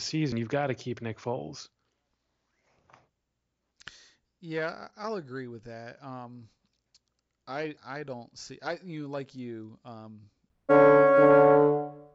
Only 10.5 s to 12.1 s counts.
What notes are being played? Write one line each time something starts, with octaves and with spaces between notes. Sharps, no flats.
D3 C#4
D3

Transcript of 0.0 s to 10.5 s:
season, you've got to keep Nick Foles. Yeah, I'll agree with that. Um, I I don't see I you like you um,